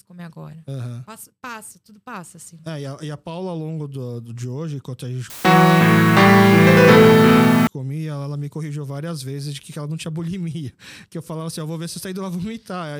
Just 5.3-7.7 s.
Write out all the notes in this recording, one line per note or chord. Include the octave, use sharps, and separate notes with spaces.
E3 F#3 F#4
A2
A2 G3 G4
E3
C5
B4
B2 A3 A4
B2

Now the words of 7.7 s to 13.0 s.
comia, ela, ela me corrigiu várias vezes de que ela não tinha bulimia. Que eu falava assim, eu vou ver se você tá indo lá vomitar.